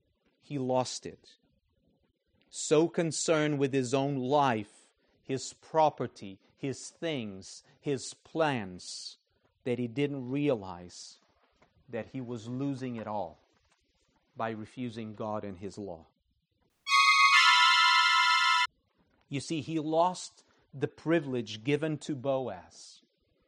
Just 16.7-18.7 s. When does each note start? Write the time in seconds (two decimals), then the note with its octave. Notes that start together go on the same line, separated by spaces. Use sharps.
16.86 C#6 D#6 C7
17.32 B5 C6 E6 F6 A6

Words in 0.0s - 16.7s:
he lost it. So concerned with his own life, his property, his things, his plans, that he didn't realize that he was losing it all by refusing God and his law.